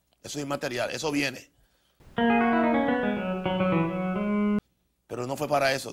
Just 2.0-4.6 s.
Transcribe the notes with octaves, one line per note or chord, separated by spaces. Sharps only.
A#3
G#4
F#4
E4
D#4
C#4
B3
G#3
F#3
F#3
F#3
E3
F#3
G#3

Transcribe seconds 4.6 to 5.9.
Pero no fue para eso.